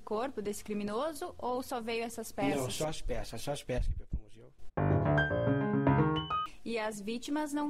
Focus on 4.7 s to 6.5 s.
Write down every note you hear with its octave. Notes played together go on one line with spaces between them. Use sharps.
G1
D1
D2
G6
A#1
C#3
G#3
C#3
C#2
D#3
F#7
D#6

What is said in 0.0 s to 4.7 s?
corpo desse criminoso, ou só veio essas peças? Não, só as peças, só as peças que veio para o museu.